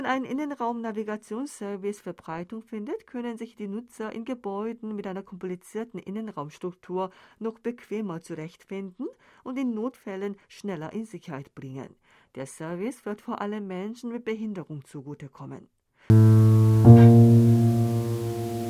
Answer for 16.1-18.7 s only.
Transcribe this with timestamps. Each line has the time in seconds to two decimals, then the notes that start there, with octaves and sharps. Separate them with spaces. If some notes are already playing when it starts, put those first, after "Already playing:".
Already playing: A2
16.85 A#2